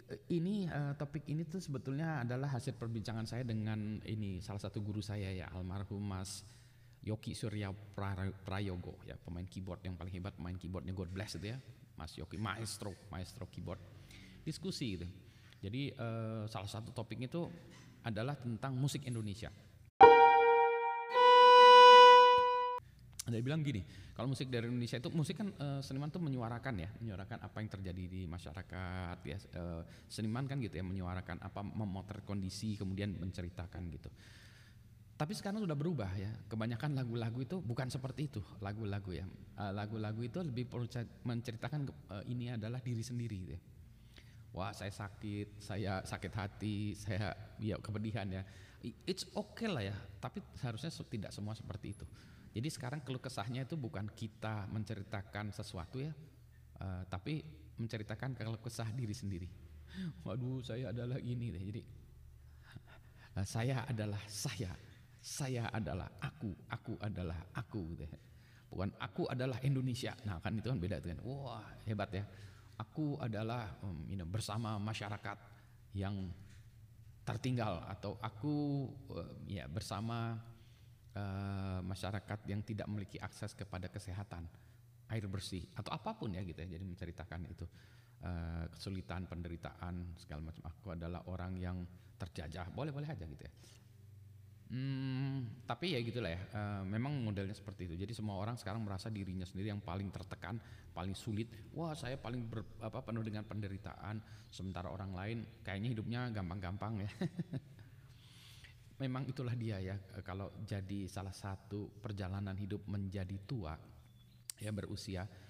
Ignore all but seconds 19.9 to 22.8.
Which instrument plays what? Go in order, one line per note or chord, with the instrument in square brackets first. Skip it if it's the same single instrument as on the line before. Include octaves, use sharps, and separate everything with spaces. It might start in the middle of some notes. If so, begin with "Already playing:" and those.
[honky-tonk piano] A#4 G5
[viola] B4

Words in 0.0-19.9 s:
ini uh, topik ini tuh sebetulnya adalah hasil perbincangan saya dengan ini salah satu guru saya ya almarhum Mas Yoki Surya Prayogo ya pemain keyboard yang paling hebat pemain keyboardnya God bless itu ya Mas Yoki maestro maestro keyboard diskusi gitu. Jadi uh, salah satu topiknya itu adalah tentang musik Indonesia